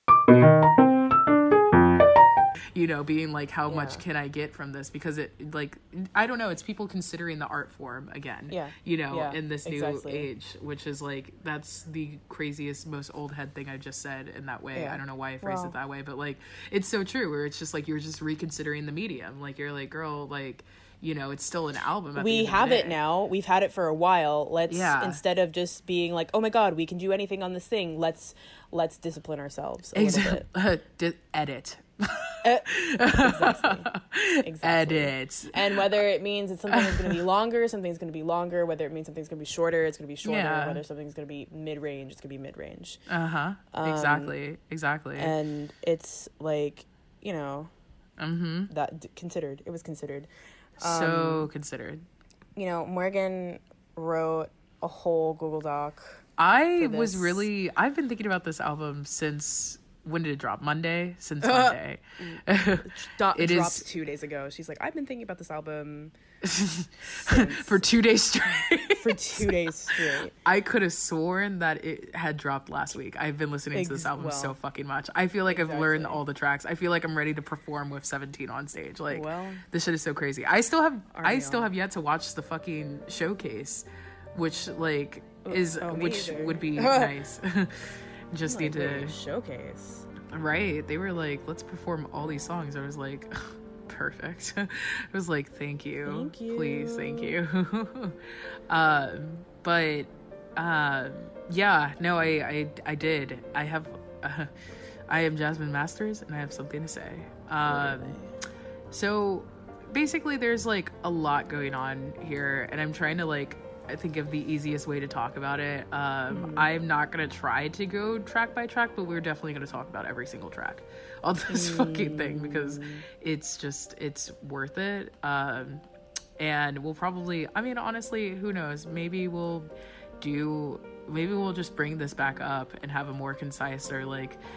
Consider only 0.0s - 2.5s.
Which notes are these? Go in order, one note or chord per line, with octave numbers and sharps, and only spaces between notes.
D6
B2
D#3
A#5
C4
E6
D4
G#4
F2
D5
A#5
G5